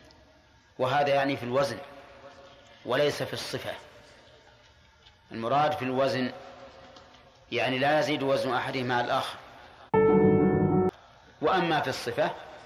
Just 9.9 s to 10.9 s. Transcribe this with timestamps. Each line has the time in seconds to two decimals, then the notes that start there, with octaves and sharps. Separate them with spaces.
9.94 G1 A4
10.08 G2 D#3 F#3
10.24 G1
10.39 G2 D#3 F#3
10.53 G1
10.70 D#3 F#3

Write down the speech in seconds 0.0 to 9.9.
وهذا يعني في الوزن وليس في الصفة. المراد في الوزن يعني لا يزيد وزن أحدهما على الآخر.